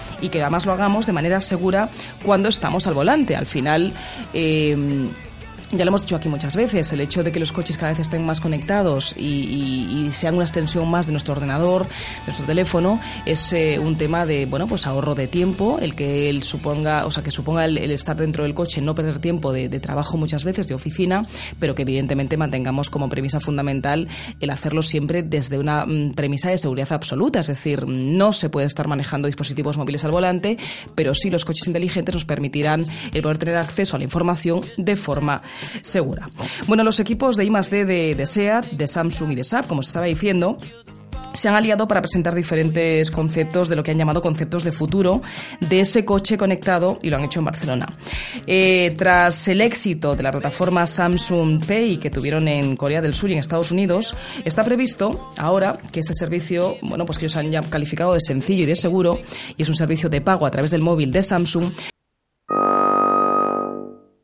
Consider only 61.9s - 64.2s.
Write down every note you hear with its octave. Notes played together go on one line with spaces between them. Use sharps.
G1 D#6